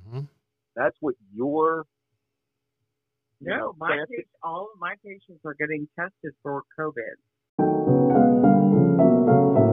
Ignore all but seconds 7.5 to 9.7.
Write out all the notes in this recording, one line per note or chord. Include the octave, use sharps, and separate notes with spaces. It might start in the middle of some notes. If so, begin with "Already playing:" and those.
D#3 F#3 A3 G5
C#3 F#3 B3
F#5
B2 G#3 B3 F5
D3 G3 A#3 F5
C#3 F3 A3
B2 F#3 A#3 E5
C#3 F#3 A3 F5
A2 F#3 A#3 E5